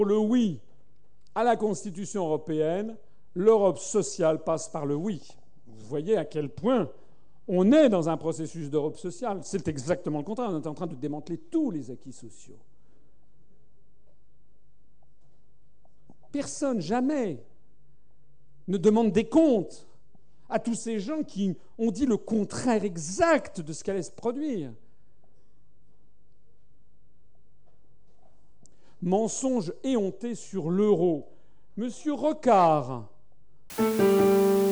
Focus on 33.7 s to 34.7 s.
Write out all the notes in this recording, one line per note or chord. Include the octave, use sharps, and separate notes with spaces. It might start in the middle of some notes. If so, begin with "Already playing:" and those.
A3 A4
G3 G4
G3 G4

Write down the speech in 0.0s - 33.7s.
le oui à la Constitution européenne, l'Europe sociale passe par le oui. Vous voyez à quel point on est dans un processus d'Europe sociale. C'est exactement le contraire. On est en train de démanteler tous les acquis sociaux. Personne, jamais, ne demande des comptes à tous ces gens qui ont dit le contraire exact de ce qu'allait se produire. Mensonge éhonté sur l'euro. Monsieur Rocard,